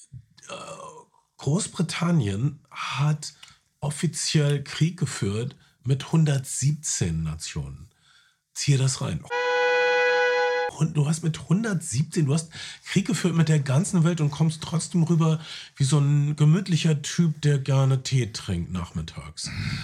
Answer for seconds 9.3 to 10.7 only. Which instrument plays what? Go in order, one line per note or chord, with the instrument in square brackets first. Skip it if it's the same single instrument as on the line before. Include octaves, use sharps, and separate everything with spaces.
[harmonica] B4 G#5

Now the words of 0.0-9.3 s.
äh, Großbritannien hat offiziell Krieg geführt mit 117 Nationen. Zieh das rein.